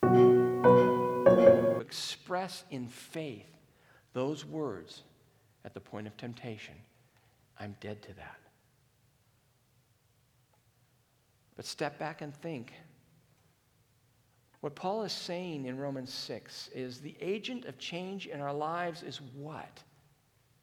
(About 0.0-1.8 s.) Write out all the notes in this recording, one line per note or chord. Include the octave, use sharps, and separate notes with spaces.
B2 F#3 F#4
B2 F#3 B4
A#2 F#3 C#5
C#5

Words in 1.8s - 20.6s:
express in faith those words at the point of temptation I'm dead to that. But step back and think. What Paul is saying in Romans 6 is the agent of change in our lives is what?